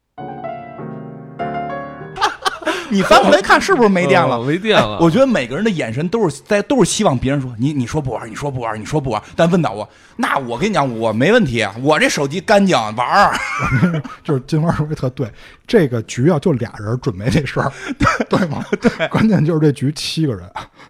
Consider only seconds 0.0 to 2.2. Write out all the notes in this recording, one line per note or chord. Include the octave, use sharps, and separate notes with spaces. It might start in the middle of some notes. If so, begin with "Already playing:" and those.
D2 C#3 F3 A#3 F#5
G5
F#5
E5
F5
C3 D#3 F#3 A3 C4
D2 D3 F#3 A3 C4 F5
F5
C#5
D#3 G3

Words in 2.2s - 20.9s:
你翻回来看是不是没电了？没电了。我觉得每个人的眼神都是在，都是希望别人说你你说不玩，你说不玩，你说不玩。但问到我，那我跟你讲，我没问题，我这手机干净玩儿。就是金花说的特对，这个局啊就俩人准备这事儿，对吗？对，关键就是这局七个人，